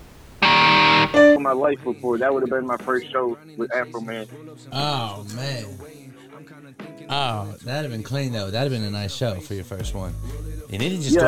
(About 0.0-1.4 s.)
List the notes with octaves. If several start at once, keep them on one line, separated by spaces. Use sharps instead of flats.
D#3 G3
D4 D5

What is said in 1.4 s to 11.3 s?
in my life before. That would have been my first show with Afroman. Oh man. Oh, that'd have been clean though. That'd have been a nice show for your first one. You need to just Yeah, go